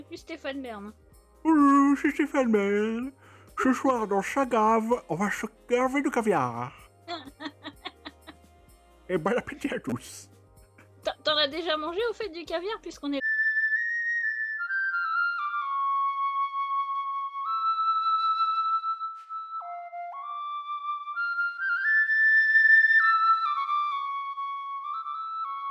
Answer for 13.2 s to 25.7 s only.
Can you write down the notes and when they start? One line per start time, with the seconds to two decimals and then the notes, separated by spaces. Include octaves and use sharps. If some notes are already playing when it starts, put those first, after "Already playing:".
Already playing: A6
13.76 A#6
14.23 A6
14.59 F6
14.69 G6
14.92 F6
15.05 E6
15.16 F6
15.39 D6
15.52 D6
15.62 C#6
17.45 E6
19.30 E6
19.61 F5
19.92 F5
20.13 C#6
20.23 D6
21.15 F6
21.37 F6
21.60 G6
21.69 F6
21.77 G6
21.84 A6
22.06 A6
23.00 E6
23.46 D6
23.56 C#6
23.67 D6
23.92 C#6
24.37 C#6
24.84 D6
24.94 E6
25.04 D6
25.14 E6
25.45 C#6